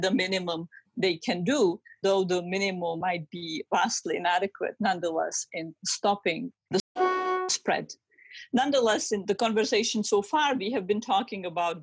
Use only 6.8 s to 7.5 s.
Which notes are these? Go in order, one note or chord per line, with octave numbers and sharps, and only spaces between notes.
F#4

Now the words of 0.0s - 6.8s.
the minimum they can do, though the minimum might be vastly inadequate nonetheless in stopping the